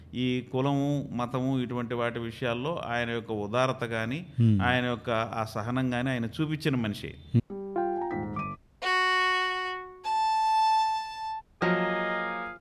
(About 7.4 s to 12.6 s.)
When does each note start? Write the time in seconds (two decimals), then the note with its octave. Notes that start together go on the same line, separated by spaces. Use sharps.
7.50 G3
7.76 F4 G5
7.97 G#5 A#5
8.11 D#1 G#2 B6
8.36 G1 D6 D#7
8.83 F#4
10.05 A5
11.62 F3 F#3 A#3 G#4 D#5 F5